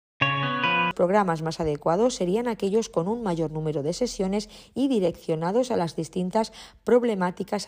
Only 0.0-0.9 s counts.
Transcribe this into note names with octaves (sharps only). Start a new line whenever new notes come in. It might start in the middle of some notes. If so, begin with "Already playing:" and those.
C#3 C#5
B3
F3 B4